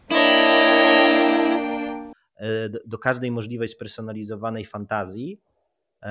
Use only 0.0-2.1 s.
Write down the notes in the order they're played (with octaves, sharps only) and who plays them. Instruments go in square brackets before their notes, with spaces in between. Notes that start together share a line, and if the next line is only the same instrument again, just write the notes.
[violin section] A#3 D4 G5 [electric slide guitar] E4 [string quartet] C#5 D#5